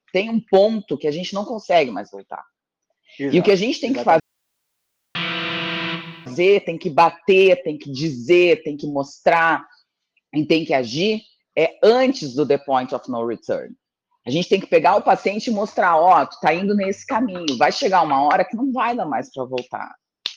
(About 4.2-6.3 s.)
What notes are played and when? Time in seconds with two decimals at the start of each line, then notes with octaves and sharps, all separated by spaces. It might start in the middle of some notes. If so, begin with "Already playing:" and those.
5.16 E3 F3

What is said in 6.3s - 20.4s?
que fazer, tem que bater, tem que dizer, tem que mostrar, e tem que agir, é antes do the point of no return. A gente tem que pegar o paciente e mostrar, ó, oh, tu tá indo nesse caminho, vai chegar uma hora que não vai dar mais para voltar.